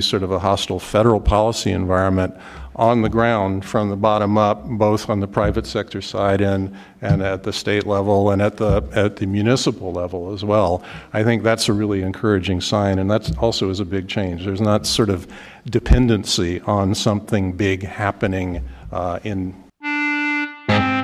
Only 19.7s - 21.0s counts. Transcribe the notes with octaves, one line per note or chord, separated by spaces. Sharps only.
D4
G#2 C4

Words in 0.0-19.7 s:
sort of a hostile federal policy environment on the ground from the bottom up, both on the private sector side and, and at the state level and at the, at the municipal level as well. I think that's a really encouraging sign, and that also is a big change. There's not sort of dependency on something big happening uh, in,